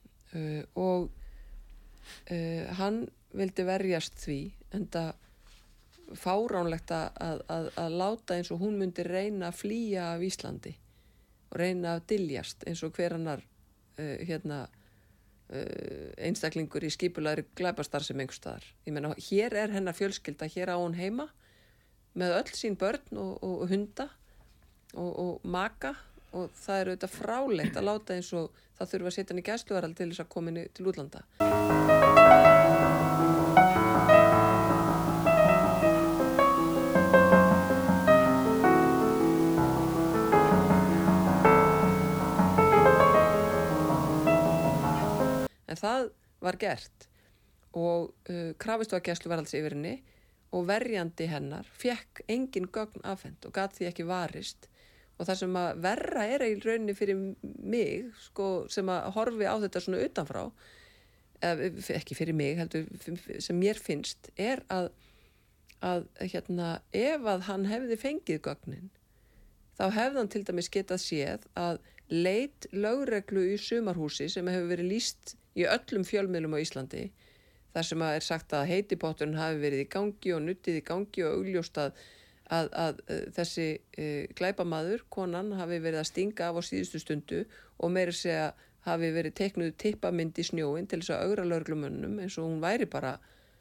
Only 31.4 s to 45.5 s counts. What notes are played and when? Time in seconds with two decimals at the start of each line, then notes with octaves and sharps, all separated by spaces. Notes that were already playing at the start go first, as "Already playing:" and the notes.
Already playing: G#2 E5
31.51 G#2
31.70 G#1
31.88 G#1 D#5
32.02 G#2 C#5
32.17 E5
32.25 G#1
32.31 F#5
32.44 G#1 E5
32.64 E3
32.82 G#1
33.01 G#1
33.19 E3
33.38 G#1
33.57 F#3 F#5
33.75 A2
33.95 A1
34.09 D#5
34.13 A2 E5
34.32 A2
34.51 F#3
34.70 A1
34.88 A1
35.07 A1
35.25 A1 E5
35.37 D#5
35.45 F#3 E5
35.63 A1
35.82 E3 D#5
36.01 E3
36.20 C4
36.39 C4 C#5
36.58 E3
36.76 C4
36.95 F#2 C5
37.14 F#2 C5
37.32 F#2 C5
37.51 F#2
37.70 C4
37.88 F#2
38.07 C3 D#5
38.26 C3
38.45 A3
38.64 E3 F#4
38.83 C3
39.01 A3
39.20 E3
39.39 E3
39.57 C2
39.76 E3
39.95 E3
40.14 A3
40.32 G#1 G#4
40.51 F#2
40.70 F#2
40.89 E3
41.08 F#2
41.27 G#1
41.45 G#1 A4
41.64 G#1
41.83 F#2
42.01 G#1
42.20 G#1
42.39 F#2
42.58 F#1 A4
42.72 E2 G#4
42.86 C5
42.95 G#3 C#5
43.14 E2 D#5
43.33 G#3
43.51 E2
43.71 D#3
43.89 F#1
44.08 D#3
44.27 E2 E5
44.45 E2
44.65 F#1
44.83 D#2
45.02 G#3
45.20 C4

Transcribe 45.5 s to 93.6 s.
en það var gert og uh, krafist var gæsluvarals yfir henni og verjandi hennar fekk engin gögn afhend og gæti því ekki varist og það sem að verra er í rauninni fyrir mig sko, sem að horfi á þetta svona utanfrá ekki fyrir mig heldur, sem mér finnst er að, að hérna, ef að hann hefði fengið gögnin þá hefði hann til dæmis getað séð að leit lögreglu í sumarhúsi sem hefur verið líst í öllum fjölmiðlum á Íslandi þar sem að er sagt að heitipotturinn hafi verið í gangi og nuttið í gangi og augljóst að, að, að þessi e, glæpamaður, konan, hafi verið að stinga af á síðustu stundu og meira segja hafi verið teiknuð tippamind í snjóin til þess að augra lögreglumönnum eins og hún væri bara